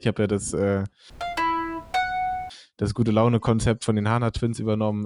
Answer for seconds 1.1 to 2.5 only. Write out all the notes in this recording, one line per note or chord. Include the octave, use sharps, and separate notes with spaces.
F5
E4
F#5